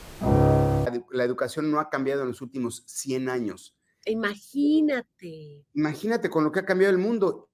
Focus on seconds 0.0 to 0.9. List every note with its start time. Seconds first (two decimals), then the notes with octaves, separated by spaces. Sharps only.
0.21 C#2 G#2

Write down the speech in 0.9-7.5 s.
educación no ha cambiado en los últimos 100 años. Imagínate. Imagínate con lo que ha cambiado el mundo.